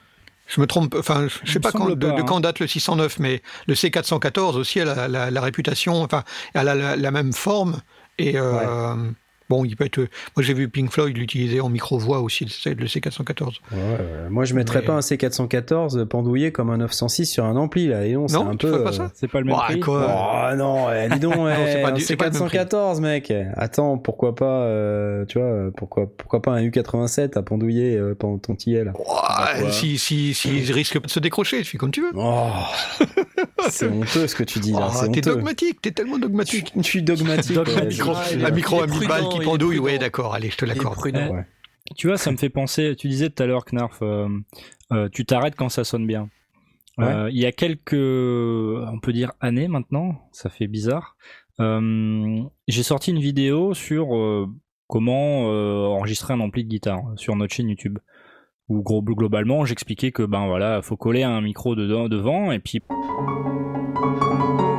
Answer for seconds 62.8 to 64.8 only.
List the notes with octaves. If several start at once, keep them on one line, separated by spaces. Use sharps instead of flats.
C#4 A#5
B5
C#3
C#6
C#4
C#4
B5
C#3 C#6
C#6
C#3
B5
F#3 A#5